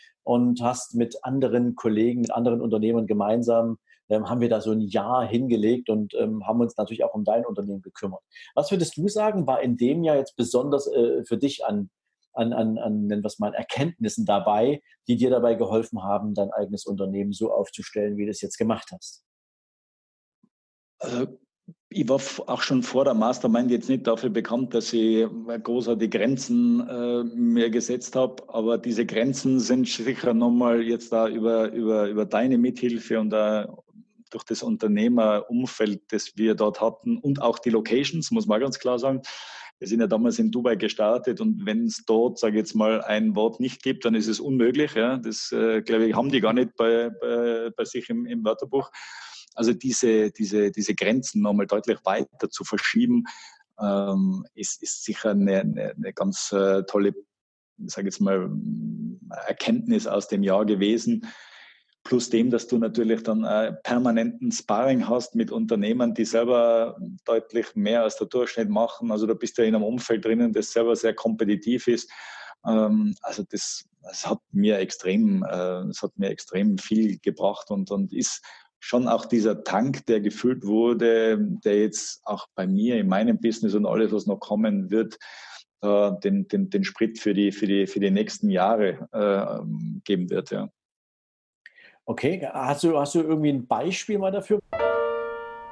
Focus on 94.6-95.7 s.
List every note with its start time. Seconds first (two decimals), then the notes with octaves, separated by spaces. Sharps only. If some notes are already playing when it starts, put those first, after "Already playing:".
94.73 E5
94.79 A#4 D5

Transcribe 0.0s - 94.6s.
und hast mit anderen Kollegen, mit anderen Unternehmern gemeinsam ähm, haben wir da so ein Jahr hingelegt und ähm, haben uns natürlich auch um dein Unternehmen gekümmert. Was würdest du sagen, war in dem Jahr jetzt besonders äh, für dich an an, an, an nennen wir es mal, Erkenntnissen dabei, die dir dabei geholfen haben, dein eigenes Unternehmen so aufzustellen, wie du es jetzt gemacht hast? Also ich war auch schon vor der Mastermind jetzt nicht dafür bekannt, dass ich großartige Grenzen äh, mir gesetzt habe, aber diese Grenzen sind sicher nochmal jetzt da über, über, über deine Mithilfe und da durch das Unternehmerumfeld, das wir dort hatten und auch die Locations, muss man ganz klar sagen, wir sind ja damals in Dubai gestartet und wenn es dort, sage ich jetzt mal, ein Wort nicht gibt, dann ist es unmöglich. Ja, das äh, glaube ich haben die gar nicht bei, bei, bei sich im, im Wörterbuch. Also diese diese diese Grenzen nochmal deutlich weiter zu verschieben, ähm, ist, ist sicher eine, eine, eine ganz äh, tolle, sage jetzt mal, Erkenntnis aus dem Jahr gewesen Plus dem, dass du natürlich dann äh, permanenten Sparring hast mit Unternehmern, die selber deutlich mehr als der Durchschnitt machen. Also du bist ja in einem Umfeld drinnen, das selber sehr kompetitiv ist. Ähm, also das, das hat mir extrem, äh, das hat mir extrem viel gebracht und, und ist schon auch dieser Tank, der gefüllt wurde, der jetzt auch bei mir in meinem Business und alles, was noch kommen wird, äh, den, den, den Sprit für die, für die, für die nächsten Jahre äh, geben wird, ja. Okay, hast du, hast du irgendwie ein Beispiel mal dafür?